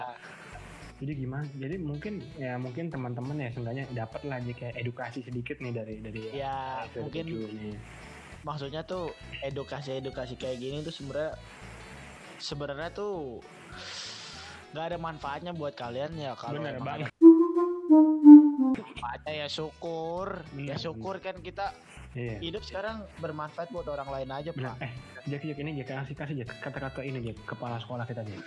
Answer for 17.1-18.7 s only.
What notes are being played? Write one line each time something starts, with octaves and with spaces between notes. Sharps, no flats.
E4
F4
F4
D#4
D4
C4